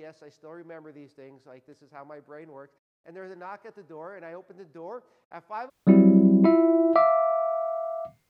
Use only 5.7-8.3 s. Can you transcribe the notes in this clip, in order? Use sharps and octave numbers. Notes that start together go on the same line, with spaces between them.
F#3 G3 C4 E4 F#4
E4 F4 E5
E5 F5 D6